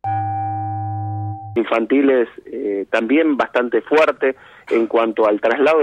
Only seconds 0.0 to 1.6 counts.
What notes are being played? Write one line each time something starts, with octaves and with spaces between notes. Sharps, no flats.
G#2 G5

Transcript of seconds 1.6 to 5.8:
infantiles eh, también bastante fuerte en cuanto al traslado